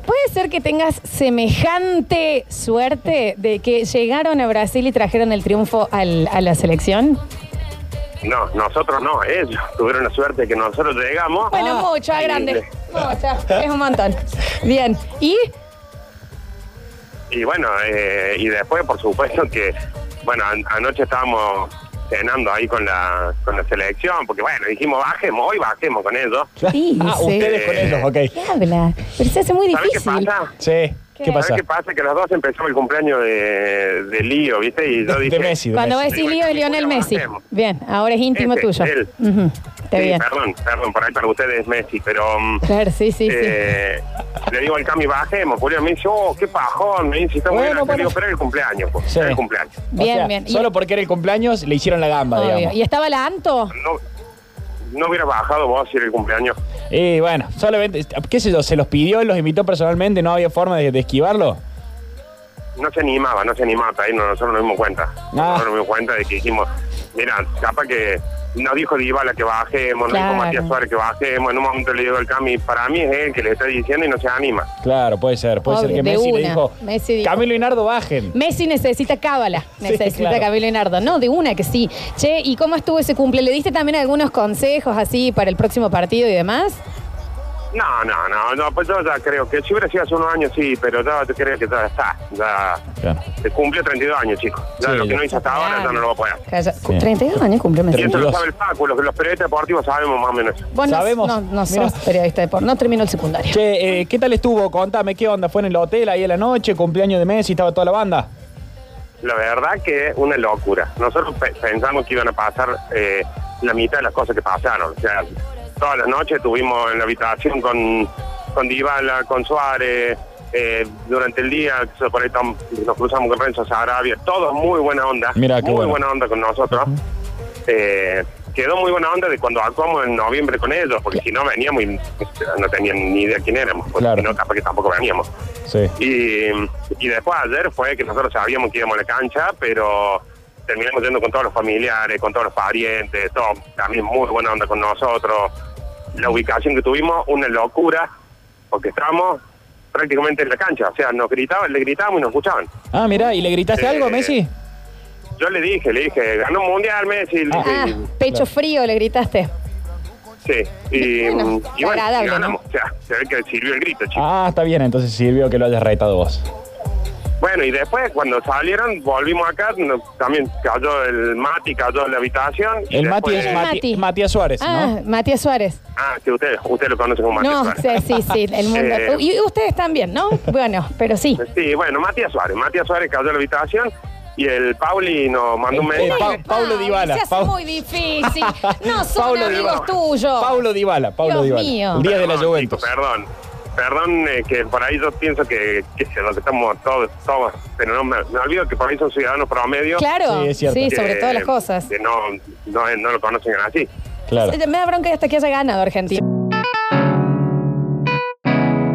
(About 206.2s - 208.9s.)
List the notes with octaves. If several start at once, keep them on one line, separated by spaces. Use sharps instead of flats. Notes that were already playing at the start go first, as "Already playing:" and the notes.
Already playing: B2 F#3 A3
A4
B4
A4
D2 C#3 F#3 C#4
B4
E2 C#3 G#3 B3 E4